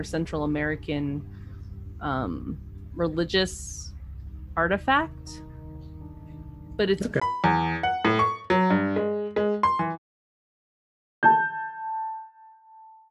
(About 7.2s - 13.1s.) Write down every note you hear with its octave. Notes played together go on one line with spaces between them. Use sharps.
B5
E2
F#5
A2
C#6
F#3
G2
G#3
G#3
C6
E3
A5 G6